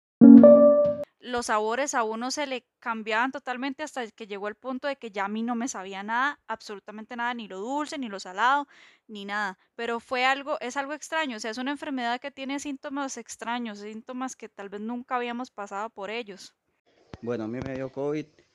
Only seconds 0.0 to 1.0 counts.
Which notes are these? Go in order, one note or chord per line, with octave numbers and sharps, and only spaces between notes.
A#3 C#4
D5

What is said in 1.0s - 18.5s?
los sabores a uno se le cambiaban totalmente hasta que llegó el punto de que ya a mí no me sabía nada, absolutamente nada, ni lo dulce, ni lo salado, ni nada. Pero fue algo, es algo extraño, o sea, es una enfermedad que tiene síntomas extraños, síntomas que tal vez nunca habíamos pasado por ellos. Bueno, a mí me dio COVID,